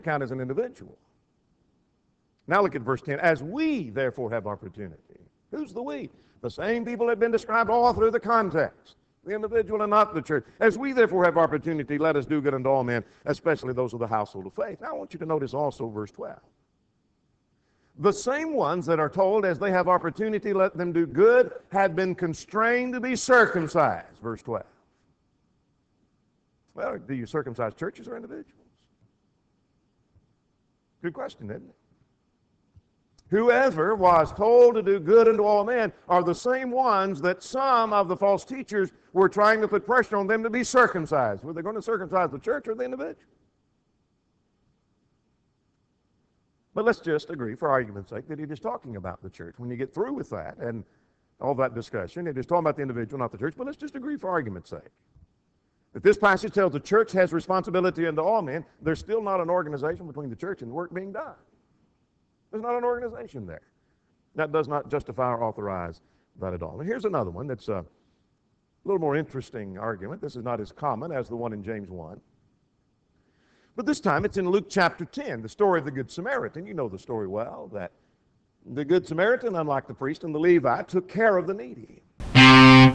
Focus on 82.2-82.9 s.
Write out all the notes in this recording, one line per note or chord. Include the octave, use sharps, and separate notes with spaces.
C3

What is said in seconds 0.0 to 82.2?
account as an individual? Now look at verse 10. As we, therefore, have opportunity. Who's the we? The same people have been described all through the context the individual and not the church. As we therefore have opportunity, let us do good unto all men, especially those of the household of faith. Now I want you to notice also verse 12. The same ones that are told as they have opportunity, let them do good, have been constrained to be circumcised. Verse 12. Well, do you circumcise churches or individuals? Good question, isn't it? Whoever was told to do good unto all men are the same ones that some of the false teachers were trying to put pressure on them to be circumcised. Were they going to circumcise the church or the individual? But let's just agree, for argument's sake, that it is talking about the church. When you get through with that and all that discussion, it is talking about the individual, not the church. But let's just agree, for argument's sake, that this passage tells the church has responsibility unto all men. There's still not an organization between the church and the work being done. There's not an organization there. That does not justify or authorize that at all. And here's another one that's uh, a little more interesting argument. This is not as common as the one in James 1. But this time it's in Luke chapter 10, the story of the Good Samaritan. You know the story well, that the Good Samaritan, unlike the priest and the Levite, took care of the needy